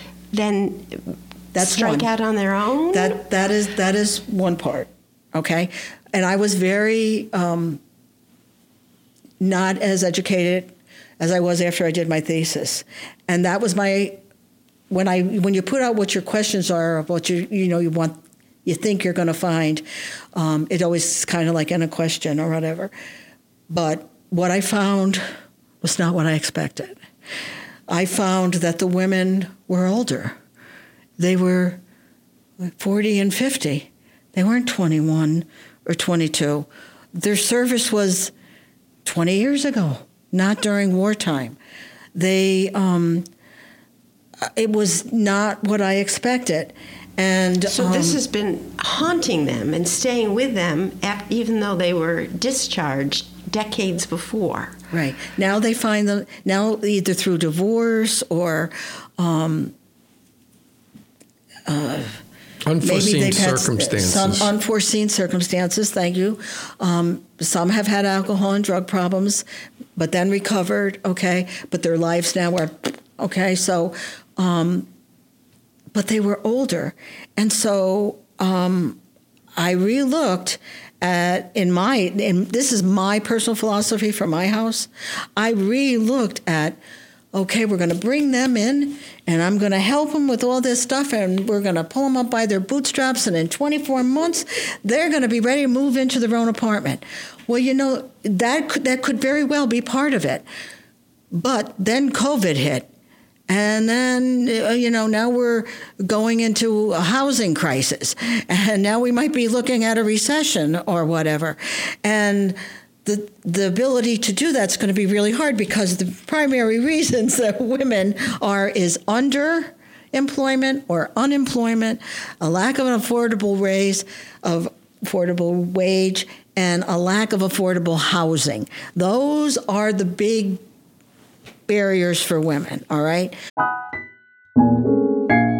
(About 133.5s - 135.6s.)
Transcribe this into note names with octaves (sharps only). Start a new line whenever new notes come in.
F#5 G#5 B5 D#6 F#6
B6
E2 A#2 G#5
G#3 A3 C4 C#4 G#4 A#4
A#1 F5 G#5 G#6 C7 C#7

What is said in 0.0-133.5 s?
then That's strike one. out on their own. That that is that is one part, okay. And I was very um, not as educated as I was after I did my thesis, and that was my when I when you put out what your questions are of what you you know you want you think you're going to find, um, it always is kind of like in a question or whatever. But what I found was not what I expected. I found that the women were older. They were 40 and 50. They weren't 21 or 22. Their service was 20 years ago, not during wartime. They, um, it was not what I expected. And so this um, has been haunting them and staying with them, af- even though they were discharged decades before. Right. Now they find them, now either through divorce or um, Unforeseen they've circumstances. Some unforeseen circumstances. Thank you. Um, some have had alcohol and drug problems, but then recovered. Okay, but their lives now are okay. So, um, but they were older, and so um, I relooked at in my and this is my personal philosophy for my house. I relooked at okay, we're going to bring them in and I'm going to help them with all this stuff and we're going to pull them up by their bootstraps and in 24 months they're going to be ready to move into their own apartment. Well, you know, that could, that could very well be part of it. But then COVID hit. And then, uh, you know, now we're going into a housing crisis. And now we might be looking at a recession or whatever. And the, the ability to do that's going to be really hard because the primary reasons that women are is under employment or unemployment, a lack of an affordable raise of affordable wage, and a lack of affordable housing. Those are the big barriers for women, all right?